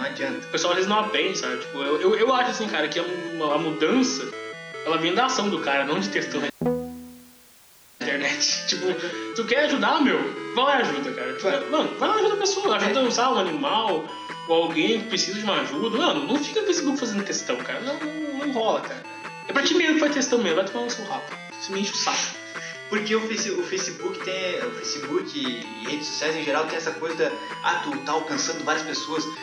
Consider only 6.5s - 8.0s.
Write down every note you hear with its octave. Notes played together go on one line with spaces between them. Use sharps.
E2 B3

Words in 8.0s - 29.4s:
internet. Tipo, tu quer ajudar, meu? Vai lá e ajuda, cara. Tipo, Vai. mano, vai lá e ajuda a pessoa. Ajuda É. usar um animal, ou alguém que precisa de uma ajuda. Mano, não fica no Facebook fazendo textão, cara. Não, não, não rola, cara. Pra ti mesmo que textão mesmo, vai tomar seu rabo. Isso me enche o saco. Porque o, Face- o Facebook tem. O Facebook e redes sociais em geral tem essa coisa da. Ah, tu tá alcançando várias pessoas.